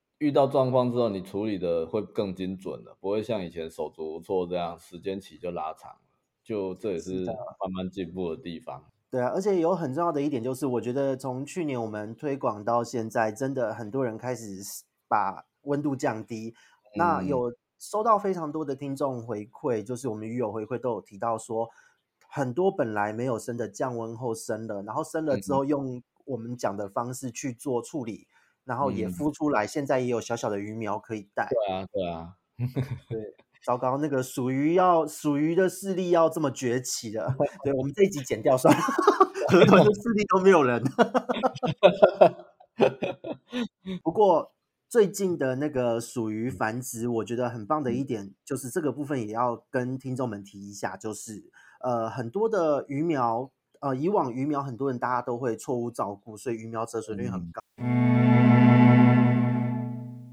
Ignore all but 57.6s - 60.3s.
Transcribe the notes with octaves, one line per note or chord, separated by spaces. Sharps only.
B2 A3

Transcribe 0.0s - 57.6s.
遇到状况之后，你处理的会更精准了，不会像以前手足无措这样，时间期就拉长了。就这也是慢慢进步的地方。对啊，而且有很重要的一点就是，我觉得从去年我们推广到现在，真的很多人开始把温度降低。嗯、那有收到非常多的听众回馈，就是我们鱼友回馈都有提到说。很多本来没有生的降温后生了，然后生了之后用我们讲的方式去做处理，嗯、然后也孵出来，现在也有小小的鱼苗可以带。对啊，对啊，对，糟糕，那个属于要属于的势力要这么崛起的，对，我们这一集剪掉算了，河豚的势力都没有人。不过最近的那个属于繁殖，我觉得很棒的一点就是这个部分也要跟听众们提一下，就是。呃，很多的鱼苗，呃，以往鱼苗很多人大家都会错误照顾，所以鱼苗折损率很高。